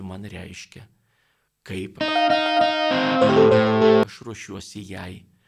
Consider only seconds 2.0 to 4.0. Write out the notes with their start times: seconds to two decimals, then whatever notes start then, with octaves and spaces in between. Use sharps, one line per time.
2.01 D#4
2.08 D#5
2.15 F5
2.30 D#4 F5
2.46 F5
2.57 F5
2.60 D#4 D#5
2.91 C4
3.21 A2 C5
3.29 G4
3.36 A4
3.51 A2 C5
3.66 A4
3.81 A3 A4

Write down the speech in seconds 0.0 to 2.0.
man reiškia, kaip